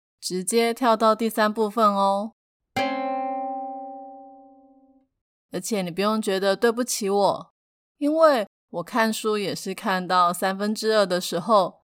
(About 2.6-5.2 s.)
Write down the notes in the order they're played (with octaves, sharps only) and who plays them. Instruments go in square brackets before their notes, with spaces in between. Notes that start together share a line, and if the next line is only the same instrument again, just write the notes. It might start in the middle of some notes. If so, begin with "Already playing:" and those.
[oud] C4 C#4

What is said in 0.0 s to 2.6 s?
直接跳到第三部分哦。